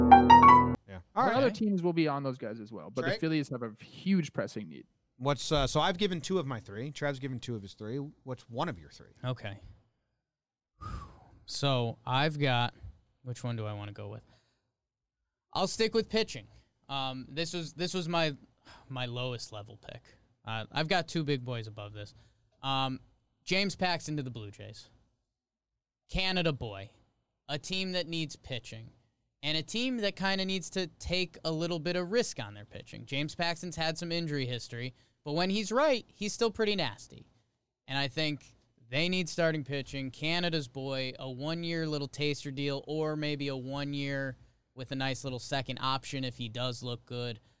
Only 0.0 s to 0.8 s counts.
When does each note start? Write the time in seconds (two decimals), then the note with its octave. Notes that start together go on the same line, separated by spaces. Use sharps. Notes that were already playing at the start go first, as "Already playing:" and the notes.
Already playing: E1 E2 B2
0.11 G5
0.30 A#5
0.43 C#6
0.48 B5